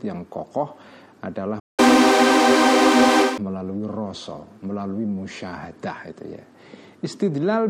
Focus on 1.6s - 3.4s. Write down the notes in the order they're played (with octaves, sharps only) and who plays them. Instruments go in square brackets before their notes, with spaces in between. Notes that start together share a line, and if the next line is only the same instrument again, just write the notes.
[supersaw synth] B3 C4 D#4 G4 C5 G5